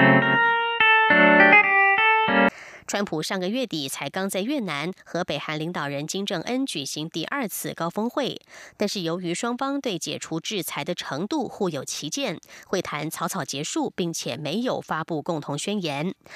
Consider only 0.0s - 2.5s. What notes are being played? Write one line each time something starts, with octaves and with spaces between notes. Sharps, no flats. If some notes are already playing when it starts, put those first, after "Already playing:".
Already playing: C#3 F#3 A3 C4
A#4
A4
F#3 A3 D4
G4
G#4
G4
A4
G3 A#3 C#4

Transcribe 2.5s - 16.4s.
川普上个月底才刚在越南和北韩领导人金正恩举行第二次高峰会，但是由于双方对解除制裁的程度互有歧见，会谈草草结束，并且没有发布共同宣言。